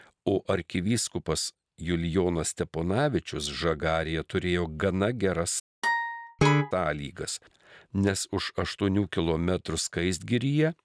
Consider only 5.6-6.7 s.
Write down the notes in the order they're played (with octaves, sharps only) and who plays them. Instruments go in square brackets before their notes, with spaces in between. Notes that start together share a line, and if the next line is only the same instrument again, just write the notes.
[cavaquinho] A#5
[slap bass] D3 [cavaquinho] G#4 B5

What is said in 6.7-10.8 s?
sąlygas, nes už 8 km skaistgiryje